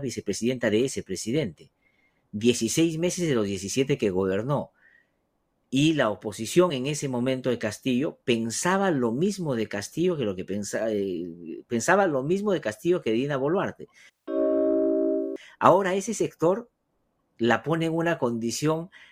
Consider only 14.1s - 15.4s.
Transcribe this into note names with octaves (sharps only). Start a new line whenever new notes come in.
C#4 E4 G4 C#5 D#5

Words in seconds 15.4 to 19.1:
Ahora ese sector la pone en una condición